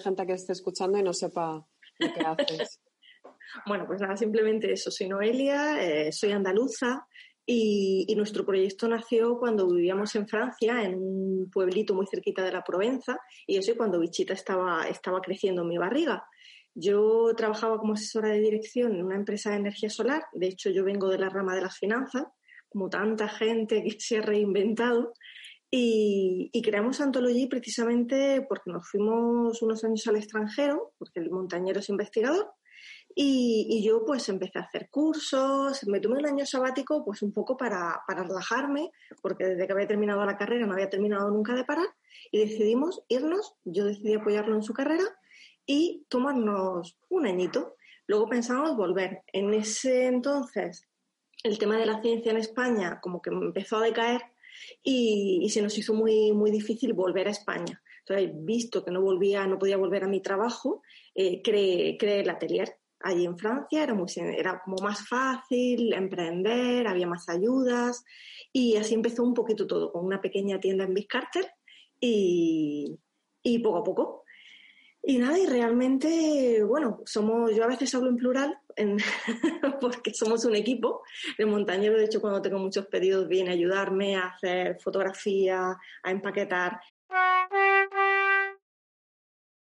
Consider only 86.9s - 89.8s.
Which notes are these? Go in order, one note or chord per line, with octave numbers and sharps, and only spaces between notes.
F#4
G4
G4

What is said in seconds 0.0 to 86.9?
gente que esté escuchando y no sepa lo que haces. Bueno, pues nada, simplemente eso. Soy Noelia, eh, soy andaluza, y, nuestro proyecto nació cuando vivíamos en Francia, en un pueblito muy cerquita de la Provenza, y eso cuando Bichita estaba, estaba creciendo en mi barriga. Yo trabajaba como asesora de dirección en una empresa de energía solar, de hecho yo vengo de la rama de las finanzas, como tanta gente que se ha reinventado, y, y, creamos Antology precisamente porque nos fuimos unos años al extranjero, porque el montañero es investigador, y, yo pues empecé a hacer cursos, me tomé un año sabático pues un poco para, para, relajarme, porque desde que había terminado la carrera no había terminado nunca de parar y decidimos irnos, yo decidí apoyarlo en su carrera y tomarnos un añito. Luego pensamos volver. En ese entonces el tema de la ciencia en España como que empezó a decaer y, se nos hizo muy, muy difícil volver a España. Entonces, visto que no volvía, no podía volver a mi trabajo, eh, creé, creé el atelier allí en Francia era, muy, era como más fácil emprender, había más ayudas y así empezó un poquito todo, con una pequeña tienda en Biscarter y, y poco a poco. Y nada, y realmente, bueno, somos, yo a veces hablo en plural porque somos un equipo. El montañero, de hecho, cuando tengo muchos pedidos, viene a ayudarme a hacer fotografía, a empaquetar,